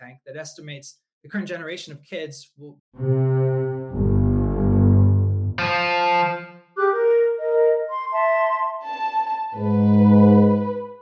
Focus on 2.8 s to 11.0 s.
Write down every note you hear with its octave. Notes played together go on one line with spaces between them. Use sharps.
C3
G1
F3
G4 G#4 D6 F#6
A#4
A#4 D#5
C6
E5 A5 C6
A5
G#2 B4